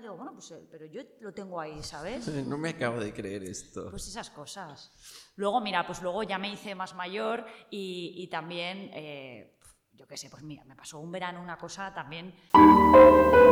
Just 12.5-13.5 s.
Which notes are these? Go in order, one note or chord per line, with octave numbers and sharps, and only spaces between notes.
D#2 D#3 G3 B5
C5
B4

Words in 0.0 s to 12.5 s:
Digo, bueno, pues, eh, pero yo lo tengo ahí, ¿sabes? No me acabo de creer esto. Pues esas cosas. Luego, mira, pues luego ya me hice más mayor y, y también, eh, yo qué sé, pues mira, me pasó un verano una cosa también